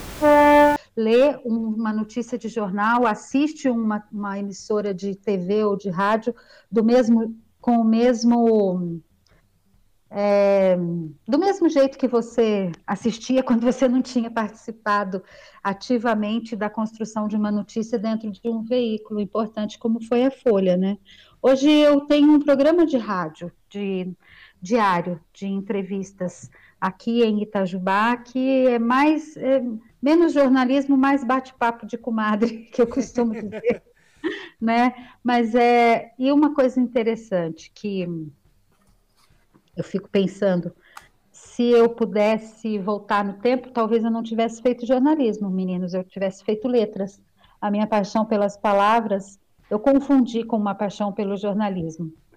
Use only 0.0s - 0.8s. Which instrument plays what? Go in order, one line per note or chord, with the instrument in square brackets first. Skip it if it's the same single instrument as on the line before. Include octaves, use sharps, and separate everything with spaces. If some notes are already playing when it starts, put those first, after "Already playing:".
[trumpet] D4